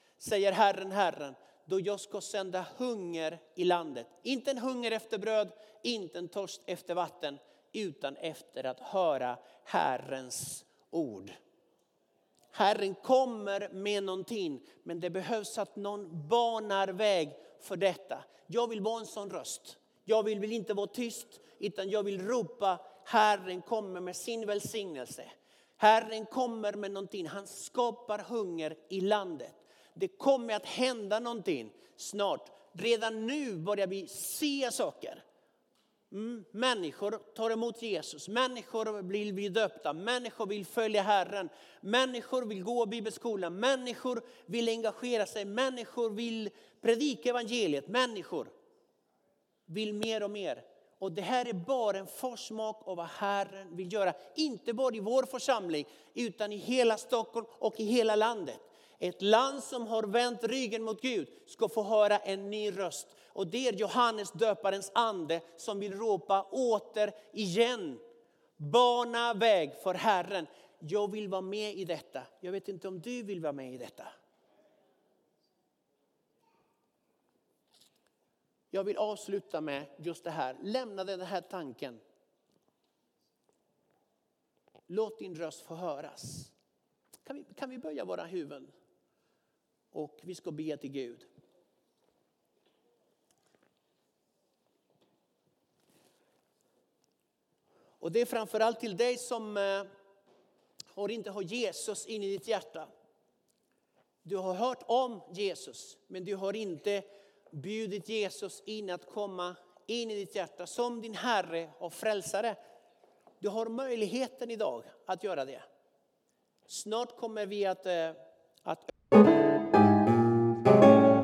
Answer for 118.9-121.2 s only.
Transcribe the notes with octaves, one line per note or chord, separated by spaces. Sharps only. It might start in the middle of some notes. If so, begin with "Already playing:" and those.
G#3 B3 A4 C#5
D3 E4
G#2 E4 G4 G#5
A#2
C3 F#3 G#3 F#4 G4
A2 G3 C#4 C#5